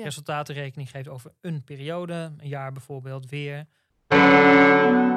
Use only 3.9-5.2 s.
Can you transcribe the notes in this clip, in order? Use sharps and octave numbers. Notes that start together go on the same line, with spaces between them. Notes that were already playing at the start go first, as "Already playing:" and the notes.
D3 F#3 C#4 B4
C#4
B3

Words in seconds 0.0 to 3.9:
Resultatenrekening geeft over een periode, een jaar bijvoorbeeld, weer.